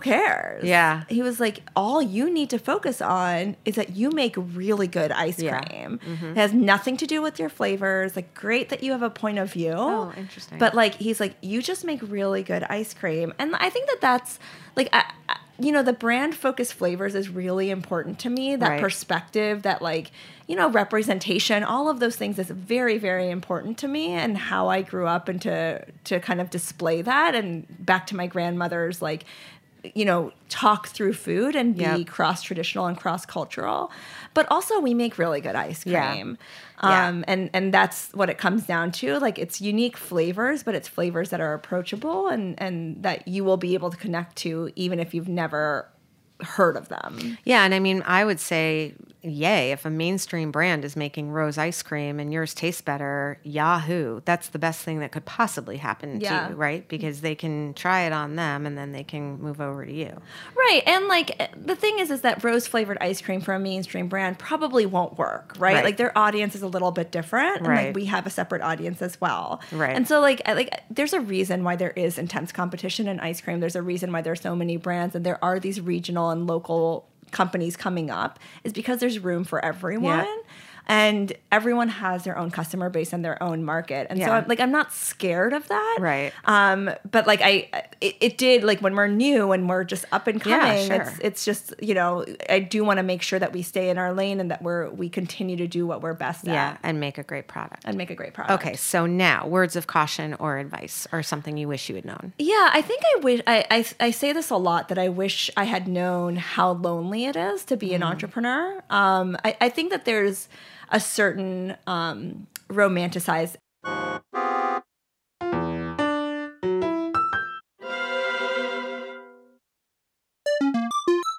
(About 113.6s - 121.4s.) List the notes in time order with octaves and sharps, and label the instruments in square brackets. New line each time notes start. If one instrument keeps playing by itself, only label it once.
[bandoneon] D#2 G#2 F3 C#6 F#6
B3 C4 F4 G4 G#4
[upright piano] F4
E2
D4
F#3
E4
E6
G6
[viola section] B3 G4 C5 F5 B5
[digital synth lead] D5
C#4
A#3
D6
F4
E6